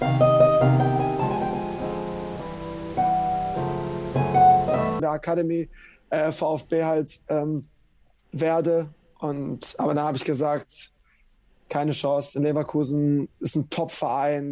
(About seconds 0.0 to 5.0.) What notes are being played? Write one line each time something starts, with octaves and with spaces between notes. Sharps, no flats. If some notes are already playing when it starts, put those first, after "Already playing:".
E2 C3 D#3 F5
D#5
D#5
E2 C3 D#3 F5
G5
G#5
F2 D3 F3 G#3 A5
G#5
G5
G#5
F2 D3 F3 G#3
G2 E3 G3
G2 E3 G3 F#5
F#2 C#3 F3 A3
F#2 C#3 F3 A3 G#5
F#5
D#5
G2 E3 A3 E5